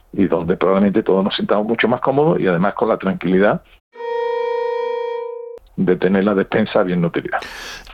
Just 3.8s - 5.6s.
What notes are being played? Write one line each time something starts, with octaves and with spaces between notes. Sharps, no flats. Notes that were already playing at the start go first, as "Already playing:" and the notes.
A#4 B4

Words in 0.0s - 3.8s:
y donde probablemente todos nos sintamos mucho más cómodos y además con la tranquilidad